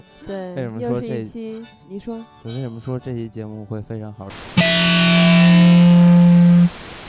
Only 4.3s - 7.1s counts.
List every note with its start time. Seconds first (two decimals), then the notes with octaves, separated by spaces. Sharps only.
4.57 F3 E5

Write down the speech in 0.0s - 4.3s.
对，为什么说这一期，你说。对为什么说这期节目会非常好？